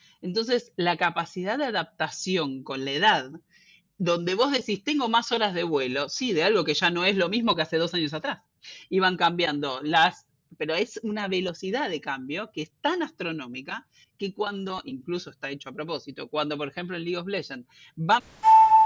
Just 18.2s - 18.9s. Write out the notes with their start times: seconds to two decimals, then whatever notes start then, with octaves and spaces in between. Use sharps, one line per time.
18.44 A5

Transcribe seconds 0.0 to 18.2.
Entonces, la capacidad de adaptación con la edad, donde vos decís, tengo más horas de vuelo, sí, de algo que ya no es lo mismo que hace dos años atrás. Y van cambiando las pero es una velocidad de cambio que es tan astronómica que cuando, incluso está hecho a propósito, cuando por ejemplo en League of Legends va